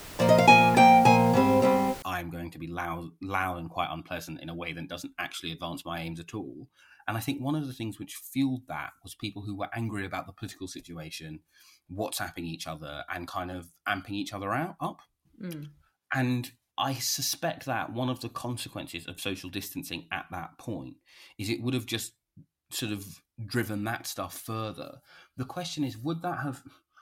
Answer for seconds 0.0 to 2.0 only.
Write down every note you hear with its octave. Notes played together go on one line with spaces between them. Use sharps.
A#2 F3 A#3 D5
D#5
F5
A#2 F3 A#3 G#5
A#2 F3 A#3 G5
A#2 F3 A#3 G#5
G#2 G3 C4
G#2 G3 C4